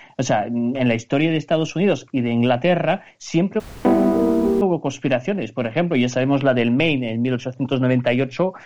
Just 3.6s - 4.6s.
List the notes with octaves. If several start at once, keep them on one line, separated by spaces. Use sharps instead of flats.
G3 B3 E4
A#3
G4